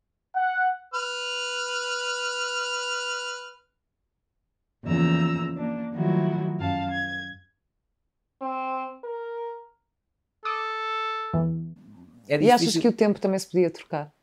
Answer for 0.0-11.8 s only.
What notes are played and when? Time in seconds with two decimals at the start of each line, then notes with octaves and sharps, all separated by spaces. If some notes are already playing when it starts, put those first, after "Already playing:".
0.35 F#5
0.94 B4 F6
4.83 E2 C#3 F3 A#3 A#5 E6
5.56 A#3 D4
5.92 D#3 F3 F#3 A3 E4 F#4
6.58 F#2 F5 A5
6.90 G#6
8.41 C4
9.04 A#4
10.45 A4 D6 D#6
11.34 E2 E3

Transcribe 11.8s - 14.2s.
É e achas que o tempo também se podia trocar?